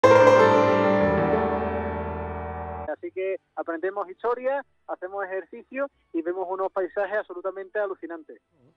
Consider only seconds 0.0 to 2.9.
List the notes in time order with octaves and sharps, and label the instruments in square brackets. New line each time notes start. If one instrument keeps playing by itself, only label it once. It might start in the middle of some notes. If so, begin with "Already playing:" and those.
[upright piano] A2 C5
A#4
C5
D4
C5
G3 A4
D4
G3
G3
E1
E2
A3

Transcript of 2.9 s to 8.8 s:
Así que aprendemos historia, hacemos ejercicio y vemos unos paisajes absolutamente alucinantes.